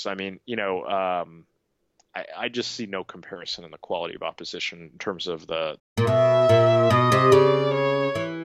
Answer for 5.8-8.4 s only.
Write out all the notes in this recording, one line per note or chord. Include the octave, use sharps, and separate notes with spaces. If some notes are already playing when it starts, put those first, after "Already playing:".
A#2
B2 E5
A#2
B2 D#5
C3
C#3 D5
C#5
E3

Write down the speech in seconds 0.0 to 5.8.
I mean, you know, um, I, I just see no comparison in the quality of opposition in terms of the,